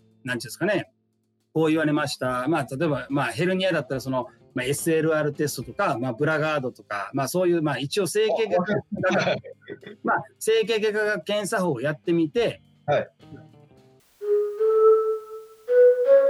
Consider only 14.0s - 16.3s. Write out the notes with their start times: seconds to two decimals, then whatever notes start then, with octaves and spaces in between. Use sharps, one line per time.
14.22 G#4
14.59 A4
15.69 B4
16.06 C#5